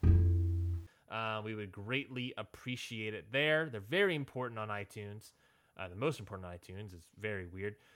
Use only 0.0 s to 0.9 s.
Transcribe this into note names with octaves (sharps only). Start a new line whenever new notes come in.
F2 E4